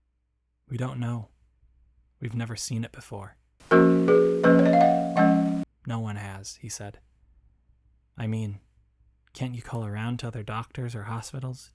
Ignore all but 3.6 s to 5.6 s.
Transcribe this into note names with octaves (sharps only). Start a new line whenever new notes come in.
F3 A#3 C#4 F#4 A#4
G#4 B4
F3 A#3 C#4 B4 D#5
C#5
D#5
F5
D#5 F#5
F3 G#3 C#4 D#5 F#5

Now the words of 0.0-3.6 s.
We don't know. We've never seen it before.